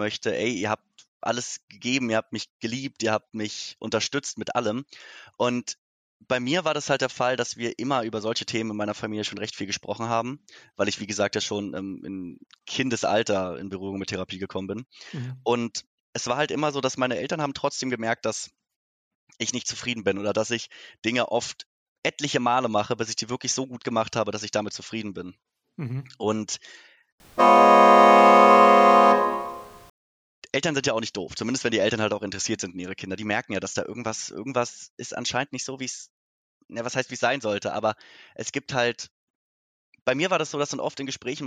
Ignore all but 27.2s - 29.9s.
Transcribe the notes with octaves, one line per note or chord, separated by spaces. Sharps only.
G#3 B3 F4 C5 C#5 D#5